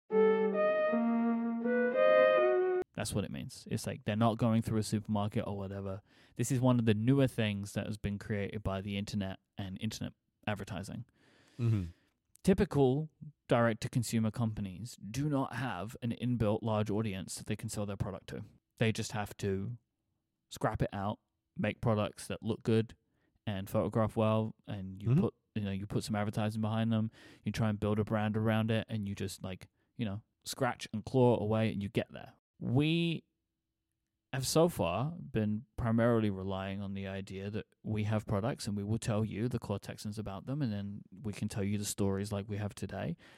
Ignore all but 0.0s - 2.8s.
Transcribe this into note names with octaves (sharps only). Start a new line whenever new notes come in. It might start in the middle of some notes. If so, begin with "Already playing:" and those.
G3 A4
D#5
A#3
A#3 B4
C5 D#5
F#4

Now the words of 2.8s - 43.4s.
That's what it means. It's like they're not going through a supermarket or whatever. This is one of the newer things that has been created by the internet and internet advertising Mm-hmm. typical direct to consumer companies do not have an inbuilt large audience that they can sell their product to. They just have to scrap it out, make products that look good and photograph well and you Mhm. put you know, you put some advertising behind them, you try and build a brand around it and you just like, you know, scratch and claw away and you get there. We have so far been primarily relying on the idea that we have products and we will tell you the Cortexans about them and then we can tell you the stories like we have today